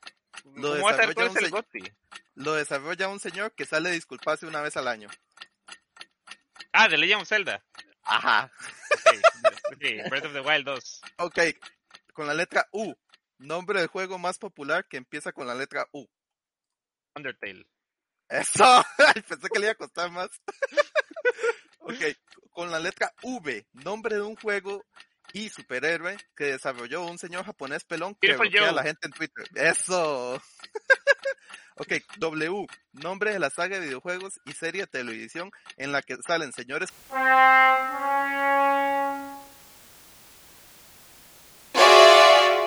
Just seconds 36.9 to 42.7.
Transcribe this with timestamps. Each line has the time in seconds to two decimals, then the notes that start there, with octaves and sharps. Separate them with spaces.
37.13 C4
37.90 C#4
41.76 F4 F#4 G#4 D5 E5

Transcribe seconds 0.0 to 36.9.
Lo ¿Cómo desarrolla se- Gotti? Lo desarrolla un señor que sale a disculparse una vez al año. Ah, The Legend of Zelda. Ajá. Okay. sí, Breath of the Wild 2. Ok. Con la letra U. Nombre del juego más popular que empieza con la letra U. Undertale. Eso. Pensé que le iba a costar más. ok. Con la letra V. Nombre de un juego y superhéroe que desarrolló un señor japonés pelón que bloquea a la gente en Twitter. Eso. ok. W. Nombre de la saga de videojuegos y serie de televisión en la que salen señores